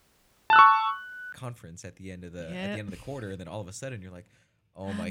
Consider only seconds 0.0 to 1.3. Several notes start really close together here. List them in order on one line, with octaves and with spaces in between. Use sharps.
A5 F#6 E6 C#6